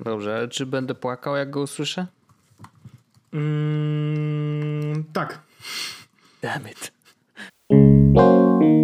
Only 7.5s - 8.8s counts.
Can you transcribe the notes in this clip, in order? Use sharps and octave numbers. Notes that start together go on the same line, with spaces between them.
C#2 C#3 G#3
F#3 A#3 C#4 F#4 C5
D#3 A#3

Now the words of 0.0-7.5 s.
Dobrze, czy będę płakał jak go usłyszę? Mm, tak. Damn it.